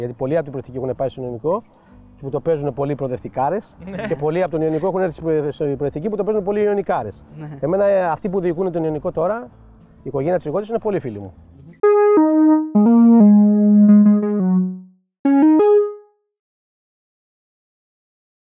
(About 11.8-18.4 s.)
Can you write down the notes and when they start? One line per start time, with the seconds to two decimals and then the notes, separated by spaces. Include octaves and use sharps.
11.83 G#4
12.17 D#4
12.75 G#3
12.86 A#3
13.20 G#3
13.88 G#3
14.05 G#3
14.22 G#3
14.40 F#3
15.25 C#4
15.42 D#4
15.59 G#4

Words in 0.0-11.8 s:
Γιατί πολλοί από την προεθνική έχουν πάει στον Ιωνικό και που το παίζουν πολλοί προοδευτικάρες. και πολλοί από τον Ιωνικό έχουν έρθει στην προεθνική που το παίζουν πολλοί Ιωνικάρες. Εμένα ε, αυτοί που διοικούν τον Ιωνικό τώρα, η οικογένεια της Ιωνικού είναι πολύ φίλοι μου.